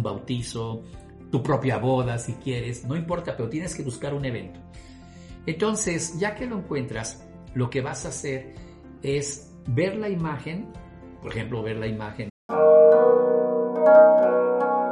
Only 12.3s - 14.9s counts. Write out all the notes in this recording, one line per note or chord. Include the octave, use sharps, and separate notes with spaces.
F#2 D#3 F#3 A#3
B3
D#4
C#4
D#4
B2 F#3
C#4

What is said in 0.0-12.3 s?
bautizo, tu propia boda si quieres, no importa, pero tienes que buscar un evento. Entonces, ya que lo encuentras, lo que vas a hacer es ver la imagen, por ejemplo, ver la imagen